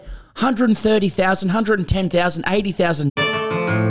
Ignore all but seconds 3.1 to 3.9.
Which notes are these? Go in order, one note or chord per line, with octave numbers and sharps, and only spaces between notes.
A3 D5
A3
F3
A2